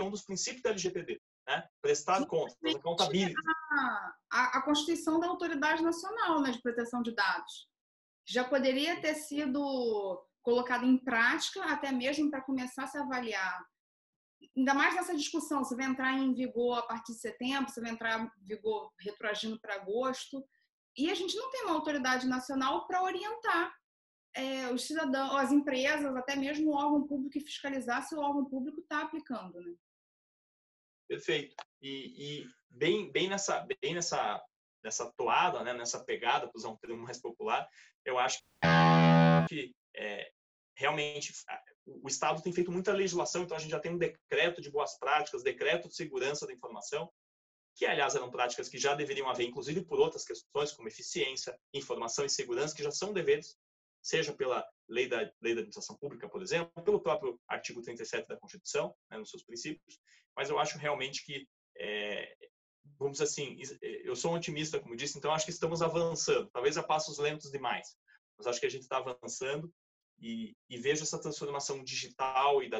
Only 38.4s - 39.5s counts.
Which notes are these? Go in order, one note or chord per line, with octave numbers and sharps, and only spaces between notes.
E2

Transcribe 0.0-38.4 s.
é um dos princípios da LGPD, né? Prestar contas, accountability. A, a Constituição da Autoridade Nacional né, de Proteção de Dados já poderia ter sido colocado em prática, até mesmo para começar a se avaliar ainda mais nessa discussão, se vai entrar em vigor a partir de setembro, se vai entrar em vigor retroagindo para agosto, e a gente não tem uma autoridade nacional para orientar é, os cidadãos, as empresas, até mesmo o órgão público que fiscalizar se o órgão público está aplicando, né? Perfeito. E, e, bem, bem nessa, bem nessa, nessa toada, né, nessa pegada, para usar um termo mais popular, eu acho